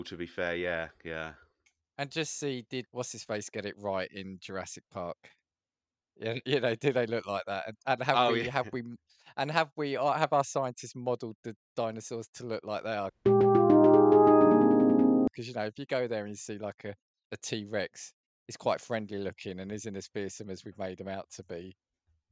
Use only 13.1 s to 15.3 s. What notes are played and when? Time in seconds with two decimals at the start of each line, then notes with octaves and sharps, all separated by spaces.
13.25 A#2 G#3 G4
13.41 G4
13.55 F4
13.70 D#4
13.84 G4
13.94 G#4
14.12 G#4
14.27 D#4
14.41 D3 G3 A#3 D4
14.51 A#3
14.61 C4
14.71 D4
14.80 C4
14.89 A#3
14.99 C4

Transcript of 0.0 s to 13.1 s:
it To be fair, yeah, yeah, and just see did what's his face get it right in Jurassic Park. Yeah, you know, do they look like that? And, and have Oh we yeah, have we and have we uh, have our scientists modelled the dinosaurs to look like they are?